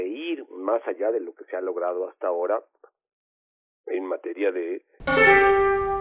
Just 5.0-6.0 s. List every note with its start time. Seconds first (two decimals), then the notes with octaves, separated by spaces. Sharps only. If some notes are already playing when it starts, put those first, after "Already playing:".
5.07 C4
5.17 A4
5.27 G4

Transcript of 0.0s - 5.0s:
ir más allá de lo que se ha logrado hasta ahora en materia de